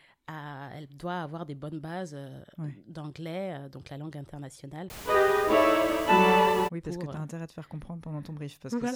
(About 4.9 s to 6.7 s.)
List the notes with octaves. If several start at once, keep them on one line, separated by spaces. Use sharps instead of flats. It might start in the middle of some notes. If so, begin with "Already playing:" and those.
G4 G#4 B4 D#5
D#4 E4 A4 C#5 D5 E5
F#3 G3 A4 D5 A5 B5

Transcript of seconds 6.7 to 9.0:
Oui, parce que tu as euh, intérêt à te faire comprendre pendant ton brief, parce que Voilà.